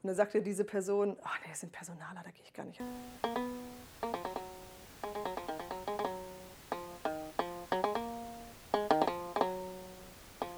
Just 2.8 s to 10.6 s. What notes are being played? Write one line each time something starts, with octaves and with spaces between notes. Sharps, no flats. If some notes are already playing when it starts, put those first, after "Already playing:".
Already playing: B3
A#3
B3
A#3
F3
F#3
F#3
G#3
G#3
F#3
F3
D#3
F3
F#3
G#3
G#3
F#3
F3
D#3
F3
F#3
G#3
A#3
G#3
D#3
F#3
F3
G#3
F#3
F3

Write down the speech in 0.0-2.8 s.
Und dann sagte diese Person, ach nee, das sind Personaler, da gehe ich gar nicht